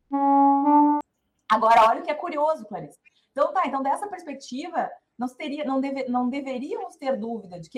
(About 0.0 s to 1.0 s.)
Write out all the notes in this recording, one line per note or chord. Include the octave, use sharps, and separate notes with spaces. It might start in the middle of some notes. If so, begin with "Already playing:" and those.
C#4
D4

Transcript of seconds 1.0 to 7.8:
Agora, olha o que é curioso, Clarice. Então, tá, então dessa perspectiva, não, teria, não, deve, não deveríamos ter dúvida de que